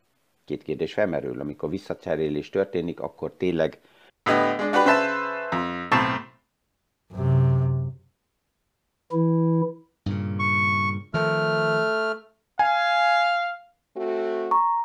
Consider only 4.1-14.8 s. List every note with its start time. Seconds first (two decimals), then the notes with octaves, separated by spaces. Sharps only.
4.26 A2 D3 B3 G4 D#5
4.59 G#3 D4
4.73 D4 F#4 G4 B4 B5
4.85 C#3 B4 C5 E5 A5
5.52 F2
5.92 B1 A2 C4 A5 C#6
7.12 F#2 C3
9.12 E3 E4
10.06 G2 A#2 C#3
10.39 C#6
11.14 D#3 F3 A3 F6
12.59 F5 G#5
13.96 A3 C4 F#4
14.51 A#5 C#6